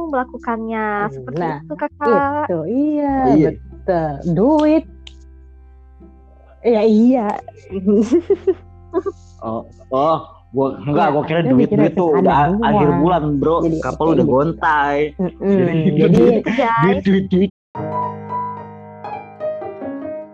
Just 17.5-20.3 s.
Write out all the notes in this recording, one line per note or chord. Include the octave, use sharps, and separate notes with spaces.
G#2 D#3 A#5
B5
A#5
B5
A#5
G#5
G5
D#5
G4
C#4
D#4